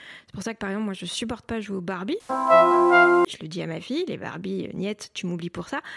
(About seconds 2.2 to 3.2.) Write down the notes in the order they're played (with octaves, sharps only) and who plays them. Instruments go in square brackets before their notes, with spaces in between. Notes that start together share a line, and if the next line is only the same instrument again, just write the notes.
[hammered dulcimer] C4 E4
[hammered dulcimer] F3 [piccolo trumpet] E5
[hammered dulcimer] C4 E4
[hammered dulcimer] F3 [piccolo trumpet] F5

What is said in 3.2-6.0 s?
Je le dis à ma fille, les Barbie, euh, niette, tu m'oublies pour ça.